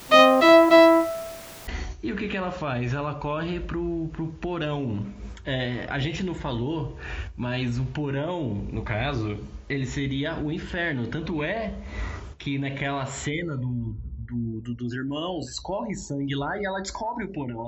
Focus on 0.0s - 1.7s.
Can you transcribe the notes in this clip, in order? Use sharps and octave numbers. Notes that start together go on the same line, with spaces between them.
C4 D#5
E4 E5
E4 E5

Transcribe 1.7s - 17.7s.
E o que que ela faz? Ela corre pro, pro porão. É, a gente não falou, mas o porão, no caso, ele seria o inferno. Tanto é que naquela cena do, do- do- dos irmãos escorre sangue lá e ela descobre o porão.